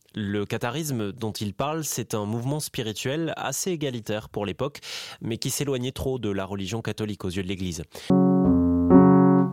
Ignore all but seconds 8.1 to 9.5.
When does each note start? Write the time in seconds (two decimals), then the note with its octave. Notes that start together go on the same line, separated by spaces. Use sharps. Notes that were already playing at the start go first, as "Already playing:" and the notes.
Already playing: C#3 F#3
8.44 F2
8.90 C#3 F#3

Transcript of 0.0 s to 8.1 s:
Le catharisme dont il parle, c'est un mouvement spirituel assez égalitaire pour l'époque, mais qui s'éloignait trop de la religion catholique aux yeux de l'Église.